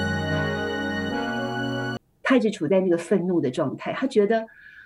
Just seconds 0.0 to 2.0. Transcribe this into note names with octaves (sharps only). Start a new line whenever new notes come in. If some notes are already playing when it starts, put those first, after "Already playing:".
Already playing: F#2 D#3 G#3 C#4 F#6 A#6
F#2 D#3 G#3 C#4
B2 A#3 C#4